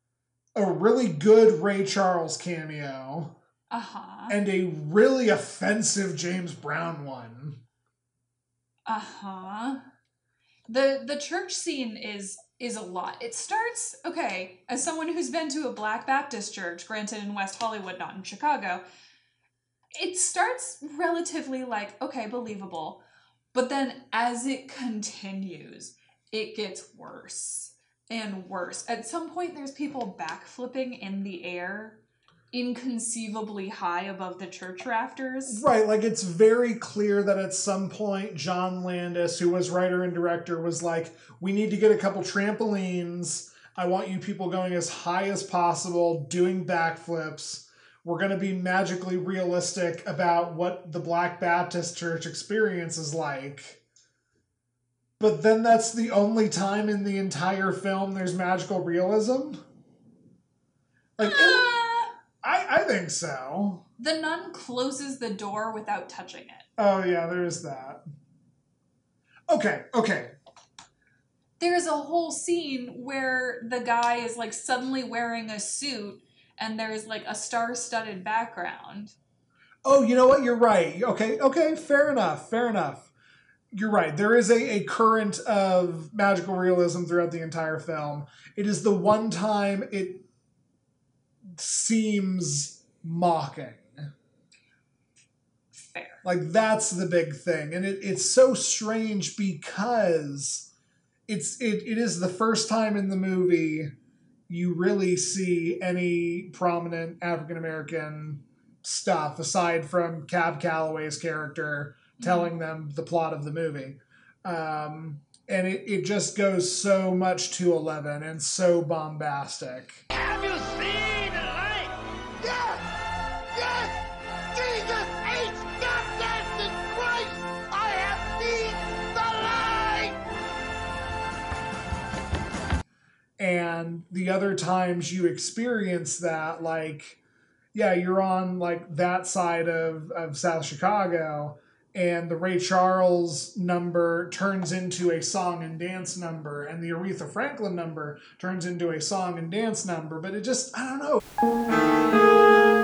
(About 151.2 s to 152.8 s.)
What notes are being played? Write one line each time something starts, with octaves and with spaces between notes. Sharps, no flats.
A#3 G#5
D#3 E3 A3
A3 A#3 G#4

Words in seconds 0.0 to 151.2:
a really good Ray Charles cameo Uh huh. and a really offensive James Brown one. Uh huh. The the church scene is is a lot. It starts okay. As someone who's been to a Black Baptist church, granted in West Hollywood, not in Chicago, it starts relatively like okay, believable, but then as it continues, it gets worse and worse. At some point, there's people backflipping in the air, inconceivably high above the church rafters. Right, like it's very clear that at some point John Landis, who was writer and director, was like, we need to get a couple trampolines. I want you people going as high as possible, doing backflips. We're going to be magically realistic about what the Black Baptist Church experience is like. But then that's the only time in the entire film there's magical realism? Like, it, Ah! I, I think so. The nun closes the door without touching it. Oh yeah, there is that. Okay, okay. There's a whole scene where the guy is like suddenly wearing a suit and there's like a star studded background. Oh, you know what? You're right. Okay, okay, fair enough, fair enough. You're right. There is a, a current of magical realism throughout the entire film. It is the one time it seems mocking. Fair. Like that's the big thing. And it, it's so strange because it's it, it is the first time in the movie you really see any prominent African American stuff aside from Cab Calloway's character telling them the plot of the movie. Um, and it, it just goes so much to 11 and so bombastic. Have you seen the light? Yes! Yes! Jesus H. Goddamn Christ! I have seen the light! and the other times you experience that like yeah you're on like that side of, of south chicago and the ray charles number turns into a song and dance number and the aretha franklin number turns into a song and dance number but it just i don't know